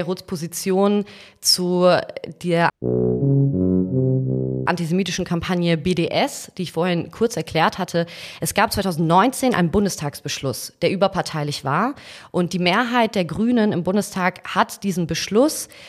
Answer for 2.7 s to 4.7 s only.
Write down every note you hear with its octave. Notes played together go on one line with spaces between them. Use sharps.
B1
C#3
F#2
C3
C2